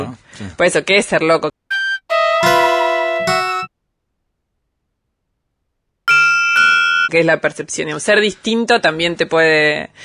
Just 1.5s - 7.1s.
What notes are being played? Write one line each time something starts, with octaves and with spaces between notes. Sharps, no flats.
G6
D#5 E5
F4 B4 B5
F#4 E6
F6 D7 E7
F6 F#6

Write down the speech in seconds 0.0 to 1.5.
no? Sí. Por eso, ¿qué es ser loco?